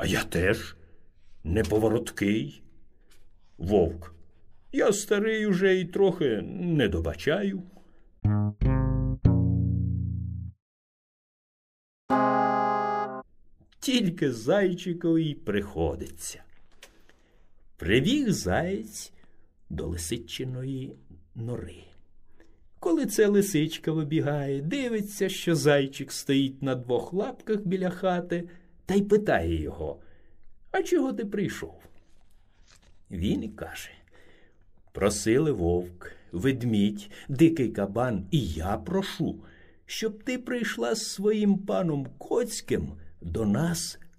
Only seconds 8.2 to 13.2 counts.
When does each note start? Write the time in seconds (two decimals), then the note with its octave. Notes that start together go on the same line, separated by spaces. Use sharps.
8.25 G#2
8.61 G#1 C3
9.25 F2 A#2 F3 C#4
12.10 C3 G#3 C4 G#4